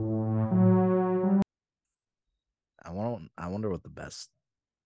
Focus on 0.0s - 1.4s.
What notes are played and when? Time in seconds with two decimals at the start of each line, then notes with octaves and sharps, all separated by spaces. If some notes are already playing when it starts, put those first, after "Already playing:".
Already playing: A2
0.51 F#3
1.23 G3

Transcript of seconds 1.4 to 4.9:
I want. I wonder what the best.